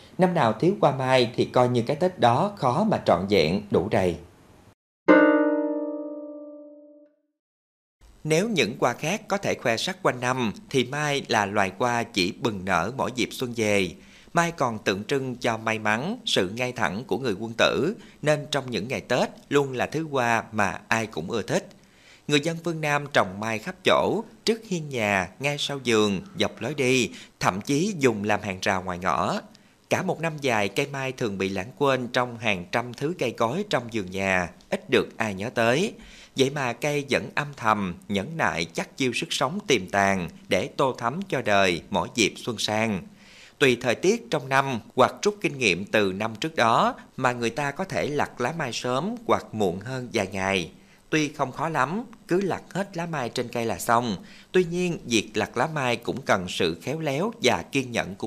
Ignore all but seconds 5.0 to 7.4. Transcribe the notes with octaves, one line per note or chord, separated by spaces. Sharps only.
D4 D#4 A#4 C5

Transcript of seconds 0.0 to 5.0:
Năm nào thiếu qua mai thì coi như cái Tết đó khó mà trọn vẹn đủ đầy.